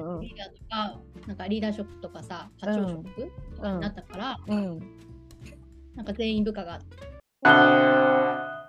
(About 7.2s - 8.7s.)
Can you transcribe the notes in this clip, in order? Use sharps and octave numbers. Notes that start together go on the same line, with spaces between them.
B2 D3 C4 E5 D#6 F#6 G7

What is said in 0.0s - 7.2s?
うんリーダーとか、なんかリーダー職とかさ、課長職とかになったから、うん。なんか全員部下が